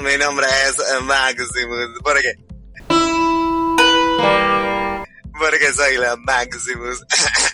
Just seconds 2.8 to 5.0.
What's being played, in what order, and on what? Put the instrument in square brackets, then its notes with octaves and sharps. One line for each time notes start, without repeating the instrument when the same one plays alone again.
[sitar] E4
[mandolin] B4
[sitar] G3 A#3